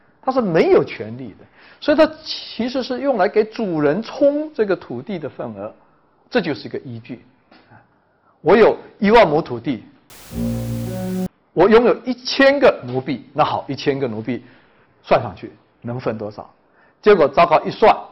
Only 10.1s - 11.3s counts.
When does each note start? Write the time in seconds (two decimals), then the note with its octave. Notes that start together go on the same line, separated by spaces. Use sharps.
10.32 A#1
10.84 F#3